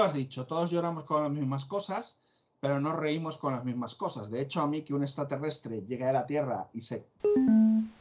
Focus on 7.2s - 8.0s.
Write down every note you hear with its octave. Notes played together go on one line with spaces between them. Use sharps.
G#4
C4
A3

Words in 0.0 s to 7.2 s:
has dicho, todos lloramos con las mismas cosas, pero no reímos con las mismas cosas. De hecho, a mí que un extraterrestre llegue a la Tierra y se